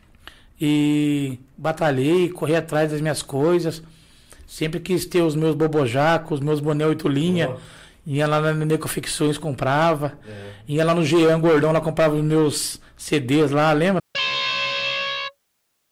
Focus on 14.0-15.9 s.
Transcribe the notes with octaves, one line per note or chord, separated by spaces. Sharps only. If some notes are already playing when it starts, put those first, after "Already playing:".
C#5 C6